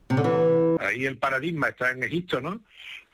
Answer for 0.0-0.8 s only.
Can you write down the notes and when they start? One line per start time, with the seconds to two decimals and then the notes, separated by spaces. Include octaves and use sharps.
0.10 C3
0.17 D3
0.24 E3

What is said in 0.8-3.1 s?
Ahí el paradigma está en Egipto, ¿no?